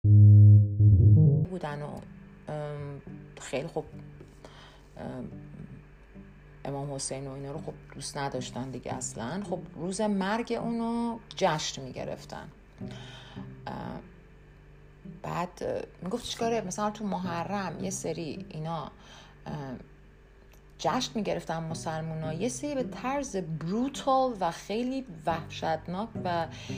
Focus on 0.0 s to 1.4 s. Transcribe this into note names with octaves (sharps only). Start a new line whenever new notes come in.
G#2
G#2
F#2
A#2
G#2
D#3
C#3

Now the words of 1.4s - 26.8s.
بودن و خیلی خوب امام حسین و اینا رو خب دوست نداشتن دیگه اصلا. خب روز مرگ اونو جشن می‌گرفتن. بعد می‌گفت چیکاره؟ مثلا تو محرم یه سری اینا جشن می‌گرفتن مسلمان ها یه سری به طرز بروتال و خیلی وحشتناک و